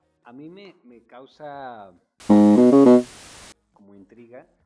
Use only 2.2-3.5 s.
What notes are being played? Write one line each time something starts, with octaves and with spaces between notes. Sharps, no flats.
G#2
B2
C#3
B2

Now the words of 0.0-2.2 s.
A mí me, causa